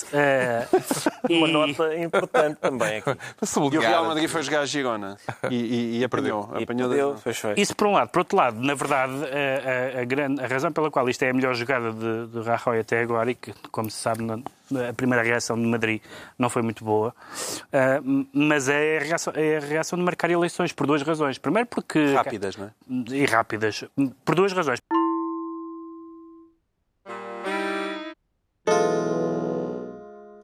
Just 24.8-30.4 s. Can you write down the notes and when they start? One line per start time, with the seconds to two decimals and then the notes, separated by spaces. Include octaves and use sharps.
24.91 E4 C6
27.06 A#2 G3
27.45 G3 D#4 E4
28.67 B1 E3 G#3 F4 A4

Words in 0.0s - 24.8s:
Uh, Uma nota importante também aqui. e o Real Madrid foi jogar a Girona e, e, e apanhou. E apanhou perdeu, Isso por um lado. Por outro lado, na verdade, a, a, a, grande, a razão pela qual isto é a melhor jogada de, de Rajoy até agora, e que, como se sabe, não, a primeira reação de Madrid não foi muito boa, uh, mas é a, reação, é a reação de marcar eleições por duas razões. Primeiro porque... Rápidas, não é? E rápidas. Por duas razões.